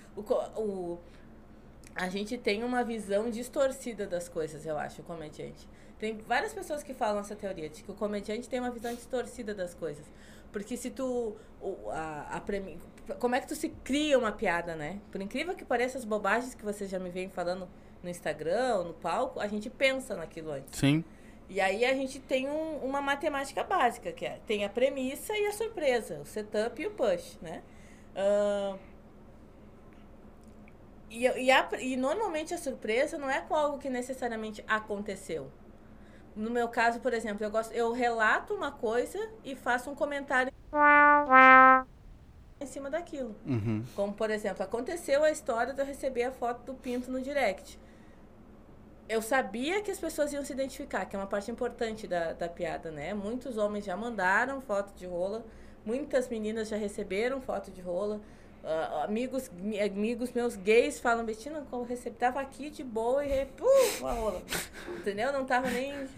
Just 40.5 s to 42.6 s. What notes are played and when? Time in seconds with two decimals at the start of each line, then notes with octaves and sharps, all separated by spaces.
40.74 D4
41.29 C4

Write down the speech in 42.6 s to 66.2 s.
em cima daquilo. Uhum. Como, por exemplo, aconteceu a história de eu receber a foto do pinto no direct. Eu sabia que as pessoas iam se identificar, que é uma parte importante da, da piada, né? Muitos homens já mandaram foto de rola, muitas meninas já receberam foto de rola. Ah, amigos, mi- amigos meus gays falam, Betina, como recebi, tava aqui de boa e pum, uma rola. Entendeu? Não tava nem.